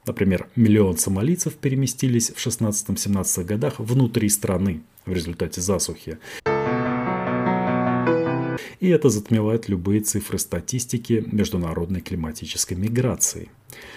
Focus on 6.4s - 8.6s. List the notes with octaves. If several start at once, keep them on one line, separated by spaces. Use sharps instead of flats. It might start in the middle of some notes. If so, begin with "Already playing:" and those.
C#2 A4
B2
B2
F#3
B2
F#3
B2
B2
E3 B4
C3